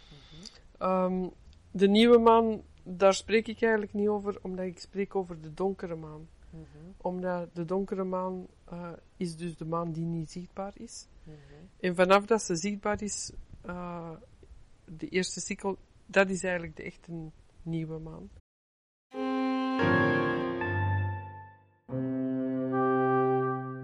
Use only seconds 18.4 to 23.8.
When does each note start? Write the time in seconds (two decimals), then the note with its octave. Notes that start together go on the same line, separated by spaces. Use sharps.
19.14 C4 G#4
19.79 A1 D#2 D3 F3 A#4 C#5
20.61 G1 A5
21.89 C3
22.72 G4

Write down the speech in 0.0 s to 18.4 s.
Ehm, de nieuwe maan, daar spreek ik eigenlijk niet over, omdat ik spreek over de donkere maan. Mhm, Omdat de donkere maan uh, is dus de maan die niet zichtbaar is. mhm, En vanaf dat ze zichtbaar is, uh, de eerste cykel, dat is eigenlijk de echte nieuwe maan.